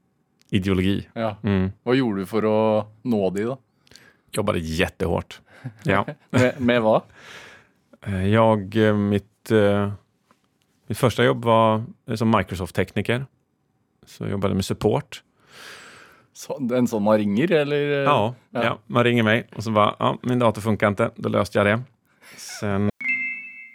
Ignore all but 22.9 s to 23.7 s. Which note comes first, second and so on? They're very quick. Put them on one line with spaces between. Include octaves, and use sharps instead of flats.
C#7 C7 E7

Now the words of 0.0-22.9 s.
ideologi. Ja. Mm. Hva gjorde du for å nå de, da? Jobbade jättehårt. Ja. Med, med hva? Eh, Jag, eh, mitt, mitt första jobb var som Microsoft-tekniker. Så jag jobbade med support. Så, en sånn man ringer, eller? Ja, Ja. ja. man ringer mig och så bara, ja, min dator funkar inte. Då löste jag det. Sen...